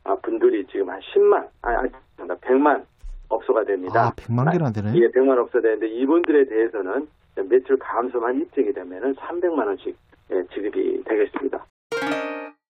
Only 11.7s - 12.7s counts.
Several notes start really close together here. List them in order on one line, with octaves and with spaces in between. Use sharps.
A#4 C5 C#4 D4 D#5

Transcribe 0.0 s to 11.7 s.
분들이 지금 한 10만, 아니, 아니, 100만 업소가 됩니다. 아, 100만 개나 되네. 예, 100만 업소 되는데 이분들에 대해서는 매출 감소만 입증이 되면은 300만 원씩 예, 지급이 되겠습니다.